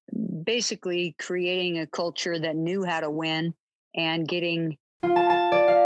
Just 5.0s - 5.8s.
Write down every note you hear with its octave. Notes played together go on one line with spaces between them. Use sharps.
F4
A5
A5
D5
F5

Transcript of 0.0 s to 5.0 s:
basically creating a culture that knew how to win and getting